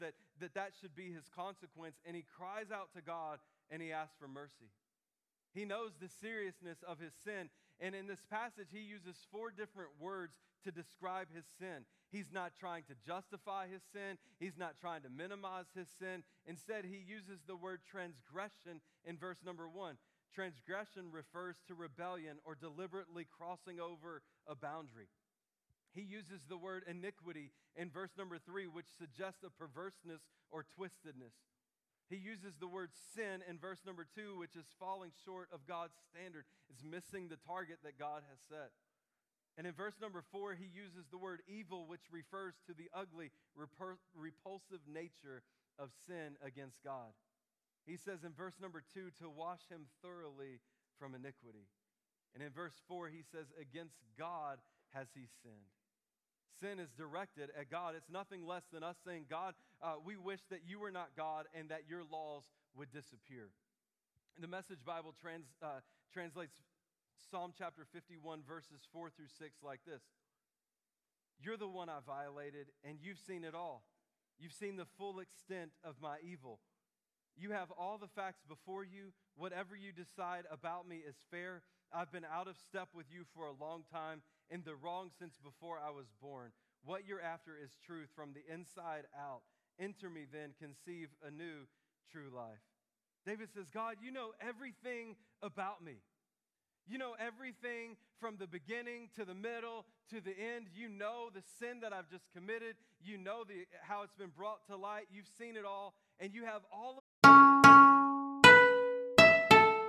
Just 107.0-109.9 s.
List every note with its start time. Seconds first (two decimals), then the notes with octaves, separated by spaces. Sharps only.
107.24 C#4
107.64 C#4
108.44 B4
109.18 E5
109.51 A4